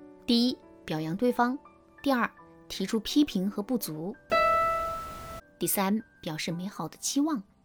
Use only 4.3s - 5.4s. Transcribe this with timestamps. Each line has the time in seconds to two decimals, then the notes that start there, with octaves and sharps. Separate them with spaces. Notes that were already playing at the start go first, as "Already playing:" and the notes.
4.32 E5